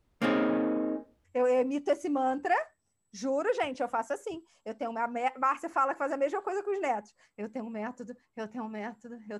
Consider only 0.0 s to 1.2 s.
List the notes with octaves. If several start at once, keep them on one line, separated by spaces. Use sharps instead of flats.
A#3 C4 C#4 D#4 G#4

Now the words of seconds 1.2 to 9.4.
eu emito esse mantra, juro, gente, eu faço assim. Eu tenho uma Márcia fala que faz a mesma coisa com os netos. Eu tenho um método, eu tenho um método, eu